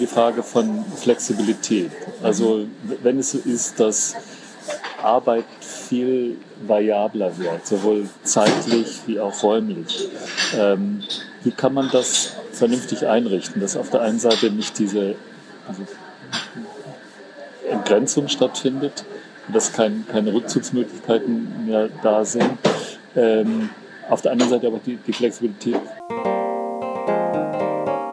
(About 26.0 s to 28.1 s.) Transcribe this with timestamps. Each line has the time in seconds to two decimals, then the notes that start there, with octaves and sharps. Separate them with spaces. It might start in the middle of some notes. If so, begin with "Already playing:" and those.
Already playing: F4
26.10 A#3
26.17 C4
26.25 G3 A#3
26.82 C4
26.95 A#3
27.07 F3 G#3
27.34 D#3
27.53 C4
27.59 G3 A#3
27.86 A#3 C#4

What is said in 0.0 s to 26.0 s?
die Frage von Flexibilität. Also wenn es so ist, dass Arbeit viel variabler wird, sowohl zeitlich wie auch räumlich. Ähm, wie kann man das vernünftig einrichten, dass auf der einen Seite nicht diese, diese Entgrenzung stattfindet, dass kein, keine Rückzugsmöglichkeiten mehr da sind. Ähm, auf der anderen Seite aber die, die Flexibilität,